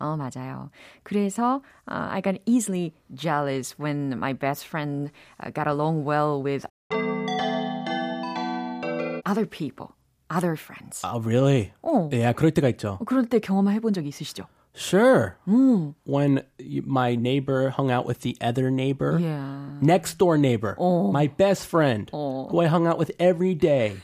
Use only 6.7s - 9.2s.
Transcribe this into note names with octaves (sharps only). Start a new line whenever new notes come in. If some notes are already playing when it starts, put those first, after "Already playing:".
E3 G3 B3 A4
F#5
E3 G3 B3 E5 G5
F#3 B3 E4 E5 G5
B5
F#3 B3 E4 F#5 A5
E3 B3 E4 B4 D5
A4 C5